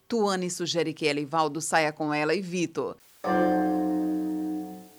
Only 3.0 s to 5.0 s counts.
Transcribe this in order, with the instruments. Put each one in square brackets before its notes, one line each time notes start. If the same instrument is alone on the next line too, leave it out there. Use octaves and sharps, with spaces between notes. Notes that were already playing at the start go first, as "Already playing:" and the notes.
[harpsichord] F2 F#3 [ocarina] D#4 [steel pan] F4 C5 D5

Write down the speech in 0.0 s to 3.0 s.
Tuane sugere que Elivaldo saia com ela e Vitor.